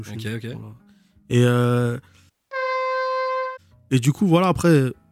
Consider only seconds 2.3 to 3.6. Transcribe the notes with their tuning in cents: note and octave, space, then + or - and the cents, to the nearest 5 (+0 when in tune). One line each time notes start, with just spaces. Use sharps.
C5 -15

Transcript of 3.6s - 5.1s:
et du coup, voilà, après,